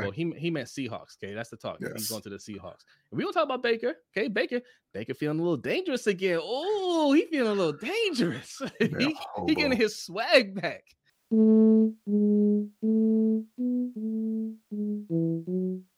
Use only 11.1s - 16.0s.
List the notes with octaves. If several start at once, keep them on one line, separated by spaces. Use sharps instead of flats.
A3
G#3
A3
B3
A3
G#3
E3
F#3